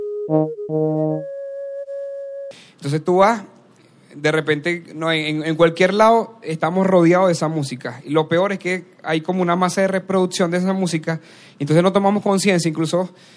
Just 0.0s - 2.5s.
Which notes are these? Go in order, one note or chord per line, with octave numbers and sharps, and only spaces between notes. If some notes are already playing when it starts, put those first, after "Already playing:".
Already playing: G#4
D#3 C5
A#4
G#4
D#3 A#4
D#5
C#5
C#5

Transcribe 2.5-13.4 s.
Entonces tú vas, de repente, no, en, cualquier lado estamos rodeados de esa música. Y lo peor es que hay como una masa de reproducción de esa música, entonces no tomamos conciencia. Incluso